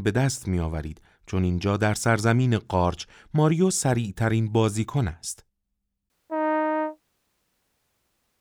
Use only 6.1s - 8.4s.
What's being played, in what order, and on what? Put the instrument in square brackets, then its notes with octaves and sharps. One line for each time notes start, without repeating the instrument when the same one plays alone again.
[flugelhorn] D#4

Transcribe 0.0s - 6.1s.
به دست می آورید چون اینجا در سرزمین قارچ ماریو سریعترین بازیکن است.